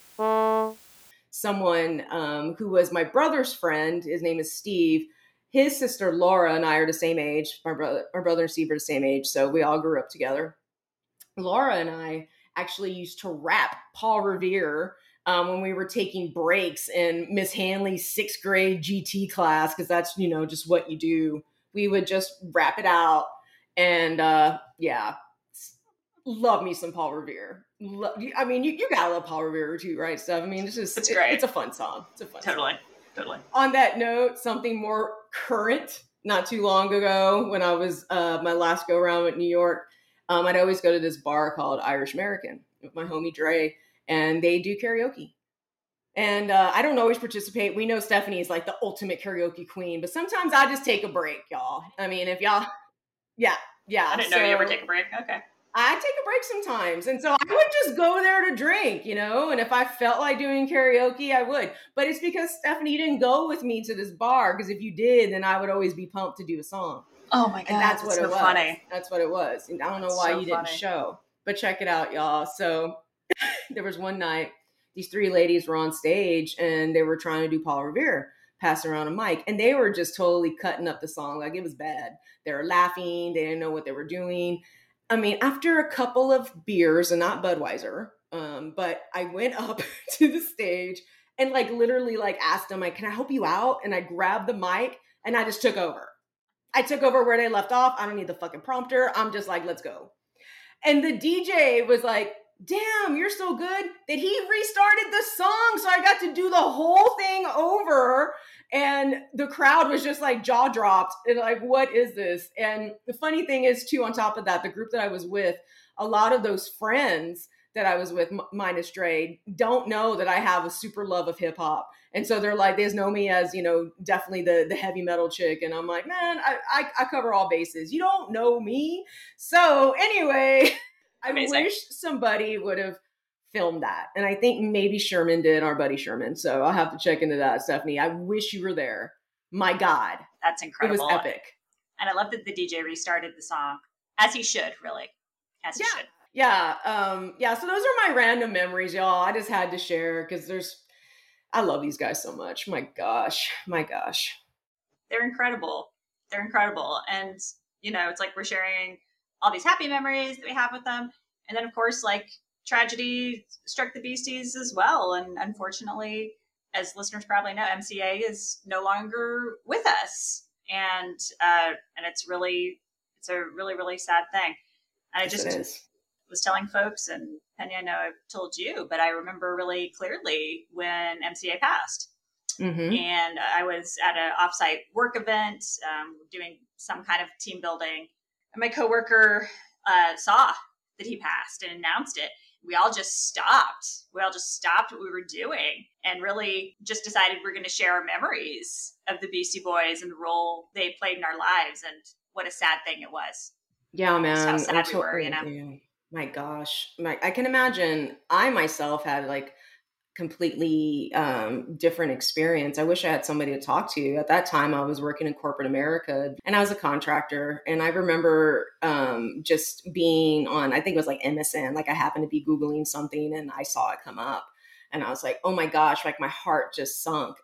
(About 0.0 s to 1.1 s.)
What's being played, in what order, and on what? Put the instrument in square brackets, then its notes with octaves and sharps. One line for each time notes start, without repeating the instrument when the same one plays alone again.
[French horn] A3